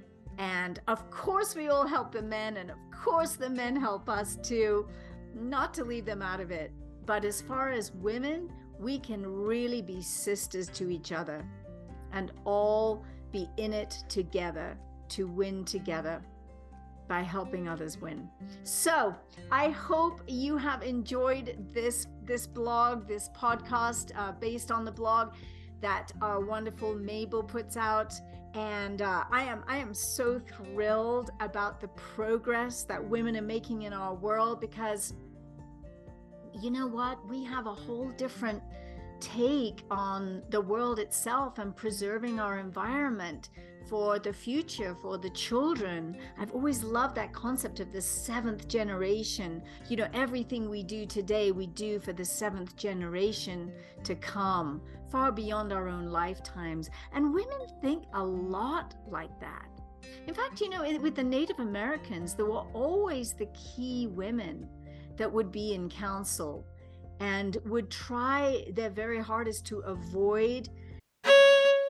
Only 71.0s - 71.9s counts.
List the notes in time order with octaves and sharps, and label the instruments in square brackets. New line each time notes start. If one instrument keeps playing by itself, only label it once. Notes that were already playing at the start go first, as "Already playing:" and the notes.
[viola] C#5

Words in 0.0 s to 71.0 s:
and of course, we all help the men, and of course, the men help us too, not to leave them out of it. But as far as women, we can really be sisters to each other and all be in it together to win together by helping others win. So, I hope you have enjoyed this this blog, this podcast uh, based on the blog that our wonderful Mabel puts out. And uh, I am I am so thrilled about the progress that women are making in our world because you know what? We have a whole different take on the world itself and preserving our environment for the future, for the children. I've always loved that concept of the seventh generation. You know, everything we do today, we do for the seventh generation to come, far beyond our own lifetimes. And women think a lot like that. In fact, you know, with the Native Americans, there were always the key women that would be in council and would try their very hardest to avoid